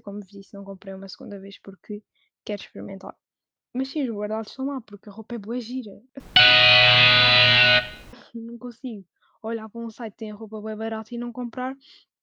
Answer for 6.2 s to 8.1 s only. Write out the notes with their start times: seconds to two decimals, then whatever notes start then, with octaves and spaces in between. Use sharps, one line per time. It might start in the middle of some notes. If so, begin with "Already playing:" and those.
6.37 D#5 F#5